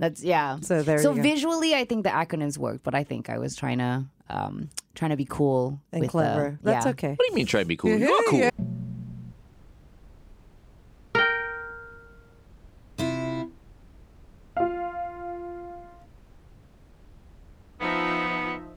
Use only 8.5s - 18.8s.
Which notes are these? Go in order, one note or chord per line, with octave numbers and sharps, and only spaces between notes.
B2 F3 F#3 A3
A#4 G5
C3 E4 F4
F4 F5
F3 B3 D#4 E5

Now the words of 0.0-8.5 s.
That's yeah. So there So you go. visually, I think the acronyms worked, but I think I was trying to um trying to be cool And with the- clever. That's yeah. okay. What do you mean try to be cool? You're cool.